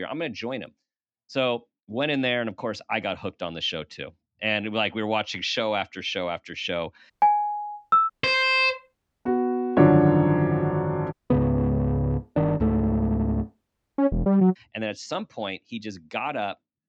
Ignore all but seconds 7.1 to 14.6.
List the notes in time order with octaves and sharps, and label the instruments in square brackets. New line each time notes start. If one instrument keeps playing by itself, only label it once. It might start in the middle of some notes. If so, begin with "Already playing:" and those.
[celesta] G#5
E6
[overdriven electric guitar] C5
[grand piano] B3 F#4
G#1 F#2 D3 F3 D4 C#5
[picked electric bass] C#2 G#2 C#3 B3
G1 D#3 D4
C#2 G#2 A3
[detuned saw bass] C#4
E1
G3
F#3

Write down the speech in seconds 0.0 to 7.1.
year. I'm going to join him. So went in there. And of course, I got hooked on the show too. And like we were watching show after show after show.